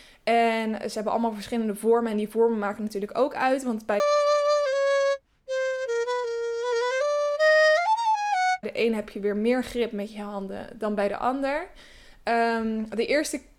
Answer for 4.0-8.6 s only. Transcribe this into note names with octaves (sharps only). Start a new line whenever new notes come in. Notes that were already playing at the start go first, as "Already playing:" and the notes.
Already playing: D5
C5
C#5
C5
A#4
B4
A#4
B4
A#4
B4
C5
D5
D#5
F5
A5
A#5
A5
G#5
F#5